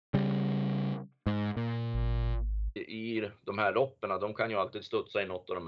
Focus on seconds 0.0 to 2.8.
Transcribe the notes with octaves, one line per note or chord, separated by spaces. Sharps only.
C#3 G3
G#2
A#2
G#1